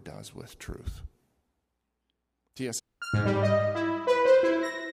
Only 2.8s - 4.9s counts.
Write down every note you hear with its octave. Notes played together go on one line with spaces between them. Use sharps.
F6
G#2
G3
D#5
E4
B4
C5
E4
A#6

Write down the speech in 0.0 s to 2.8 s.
does with truth. T.S.